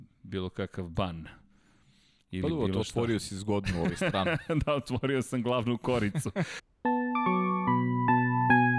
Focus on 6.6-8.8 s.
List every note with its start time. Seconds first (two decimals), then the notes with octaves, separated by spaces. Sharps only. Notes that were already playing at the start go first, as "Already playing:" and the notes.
6.85 B3 A5
7.15 D6
7.26 F#3 C#6
7.67 B2 B5
8.08 B2 A5
8.50 B2 G#5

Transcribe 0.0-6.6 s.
bilo kakav ban. Ili pa dobro, to otvorio si zgodnu ovaj stranu. da, otvorio sam glavnu koricu.